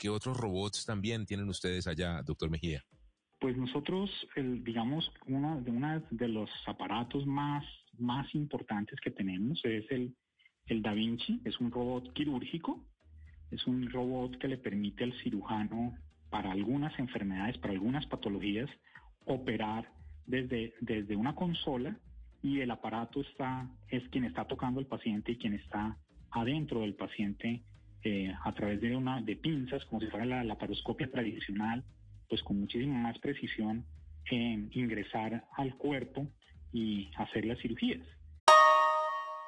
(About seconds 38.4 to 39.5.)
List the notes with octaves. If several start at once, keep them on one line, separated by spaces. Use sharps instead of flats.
D#5 A#5 C#6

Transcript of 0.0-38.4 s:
¿Qué otros robots también tienen ustedes allá, doctor Mejía? Pues nosotros, el, digamos, uno de, una de los aparatos más, más importantes que tenemos es el, el Da Vinci, es un robot quirúrgico es un robot que le permite al cirujano para algunas enfermedades, para algunas patologías, operar desde, desde una consola y el aparato está, es quien está tocando al paciente y quien está adentro del paciente eh, a través de una de pinzas, como si fuera la laparoscopia tradicional, pues con muchísima más precisión en ingresar al cuerpo y hacer las cirugías.